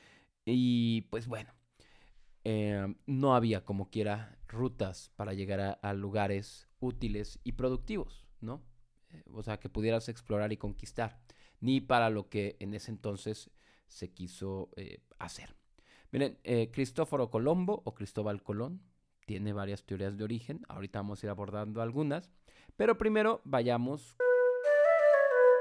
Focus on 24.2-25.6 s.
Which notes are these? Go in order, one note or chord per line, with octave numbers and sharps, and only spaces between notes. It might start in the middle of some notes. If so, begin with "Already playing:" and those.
Already playing: B4
D5
E5
D5
C#5
C#5
B4